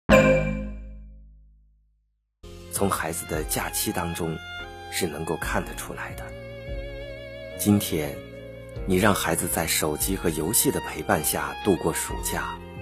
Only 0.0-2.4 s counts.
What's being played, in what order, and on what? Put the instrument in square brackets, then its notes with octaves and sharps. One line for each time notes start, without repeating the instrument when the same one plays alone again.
[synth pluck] G#1 G#3 C5 D7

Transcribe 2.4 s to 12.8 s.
从孩子的假期当中是能够看得出来的。今天，你让孩子在手机和游戏的陪伴下度过暑假，